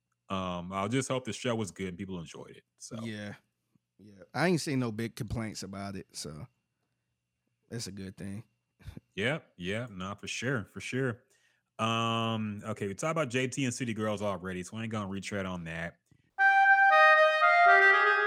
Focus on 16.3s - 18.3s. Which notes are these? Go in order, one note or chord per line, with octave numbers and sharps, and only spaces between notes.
G5
G5
D#5
D#5
F5
G4
G4
G#4
G#4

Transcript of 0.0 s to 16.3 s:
Um, I'll just hope the show was good and people enjoyed it. So yeah, yeah. I ain't seen no big complaints about it, so that's a good thing. Yeah, yeah, no, for sure, for sure. Um, okay, we talked about JT and City Girls already, so I ain't gonna retread on that.